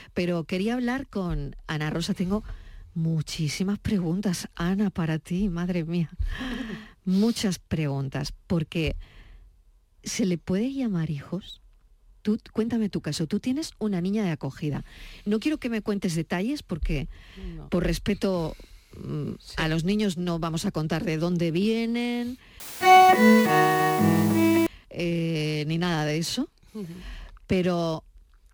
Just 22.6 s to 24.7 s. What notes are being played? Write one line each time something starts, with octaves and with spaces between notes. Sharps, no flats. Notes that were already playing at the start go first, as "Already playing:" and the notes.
F#4 F#5
A3 B4
D#3 F#4
G#2 E3
E4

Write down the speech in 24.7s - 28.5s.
eh, ni nada de eso. Pero